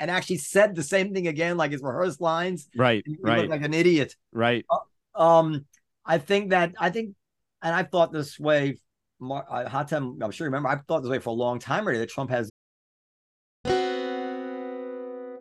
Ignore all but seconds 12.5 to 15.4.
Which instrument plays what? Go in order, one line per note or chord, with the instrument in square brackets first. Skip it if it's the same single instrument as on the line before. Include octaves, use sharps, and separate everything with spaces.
[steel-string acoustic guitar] B3 C4 F#4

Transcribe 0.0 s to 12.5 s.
and actually said the same thing again, like his rehearsed lines. Right, right. Like an idiot. Right. Uh, um, I think that I think, and I've thought this way. Hot time, I'm sure you remember. I've thought this way for a long time already that Trump has